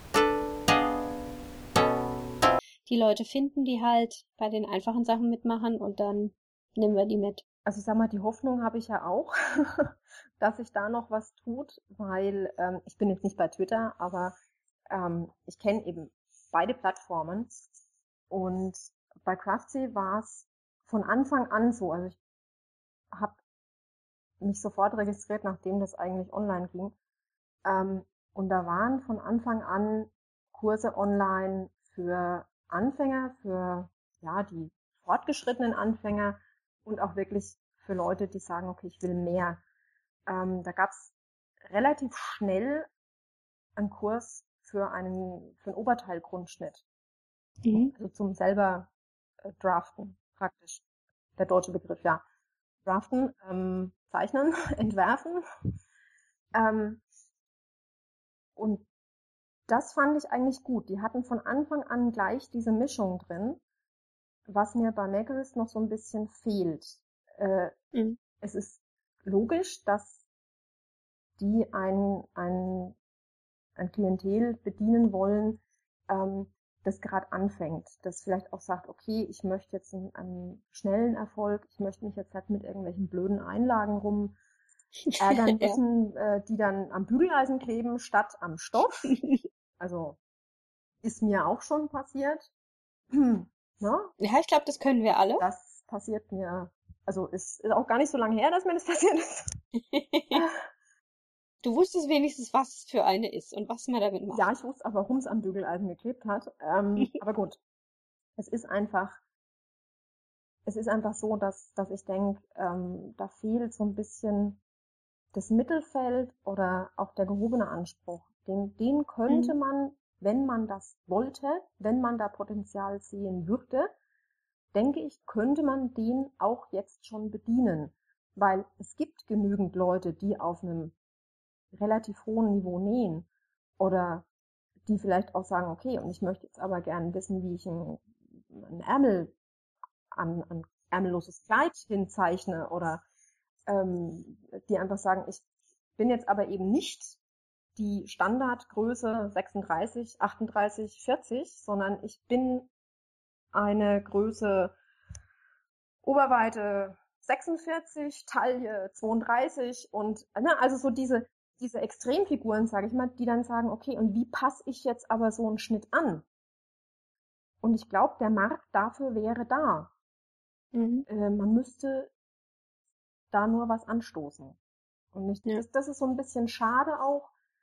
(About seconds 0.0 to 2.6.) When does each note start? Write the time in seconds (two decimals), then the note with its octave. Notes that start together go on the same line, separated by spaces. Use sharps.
0.14 D4 A4 B4
0.68 B3 D4 G#4 D#5 F5
1.76 B2 B3 C#4 A4
2.42 B2 C4 E4 F4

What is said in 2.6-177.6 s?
die Leute finden, die halt bei den einfachen Sachen mitmachen und dann nehmen wir die mit. Also ich sag mal, die Hoffnung habe ich ja auch, dass sich da noch was tut, weil ähm, ich bin jetzt nicht bei Twitter, aber ähm, ich kenne eben beide Plattformen und bei Craftsy war es von Anfang an so. Also ich habe mich sofort registriert, nachdem das eigentlich online ging. Ähm, und da waren von Anfang an Kurse online für Anfänger, für ja die fortgeschrittenen Anfänger und auch wirklich für Leute, die sagen, okay, ich will mehr. Ähm, da gab's relativ schnell einen Kurs für einen für einen Oberteilgrundschnitt, mhm. also zum selber äh, draften praktisch. Der deutsche Begriff, ja. Draften, ähm, zeichnen, entwerfen. Ähm, und das fand ich eigentlich gut. Die hatten von Anfang an gleich diese Mischung drin, was mir bei Makerist noch so ein bisschen fehlt. Äh, mhm. Es ist logisch, dass die ein, ein, ein Klientel bedienen wollen, ähm, das gerade anfängt, das vielleicht auch sagt, okay, ich möchte jetzt einen, einen schnellen Erfolg, ich möchte mich jetzt nicht mit irgendwelchen blöden Einlagen rum ärgern müssen, äh, die dann am Bügeleisen kleben statt am Stoff. Also ist mir auch schon passiert. ne? Ja, ich glaube, das können wir alle. Das passiert mir, also ist, ist auch gar nicht so lange her, dass mir das passiert ist. du wusstest wenigstens, was es für eine ist und was man damit macht. Ja, ich wusste aber, warum es am Bügeleisen geklebt hat. Ähm, aber gut. Es ist einfach, es ist einfach so, dass, dass ich denke, ähm, da fehlt so ein bisschen das Mittelfeld oder auch der gehobene Anspruch. Den, den könnte mhm. man, wenn man das wollte, wenn man da Potenzial sehen würde, denke ich, könnte man den auch jetzt schon bedienen. Weil es gibt genügend Leute, die auf einem relativ hohen Niveau nähen oder die vielleicht auch sagen, okay, und ich möchte jetzt aber gerne wissen, wie ich ein, ein Ärmel an, ein ärmelloses Kleid hinzeichne oder ähm, die einfach sagen, ich bin jetzt aber eben nicht die Standardgröße 36, 38, 40, sondern ich bin eine Größe Oberweite 46, Taille 32 und ne, also so diese diese Extremfiguren, sage ich mal, die dann sagen, okay, und wie passe ich jetzt aber so einen Schnitt an? Und ich glaube, der Markt dafür wäre da. Mhm. Äh, man müsste da nur was anstoßen. Und nicht, ja. das, das ist so ein bisschen schade auch,